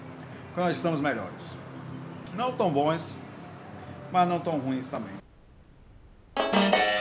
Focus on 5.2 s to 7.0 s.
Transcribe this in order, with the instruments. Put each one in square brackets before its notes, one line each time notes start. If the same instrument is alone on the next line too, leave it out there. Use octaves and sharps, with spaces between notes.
[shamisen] C#4 E4
[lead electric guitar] G3 [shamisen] A#3 E4
[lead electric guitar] C5 D#5 [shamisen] F#5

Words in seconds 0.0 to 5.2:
que nós estamos melhores. Não tão bons, mas não tão ruins também.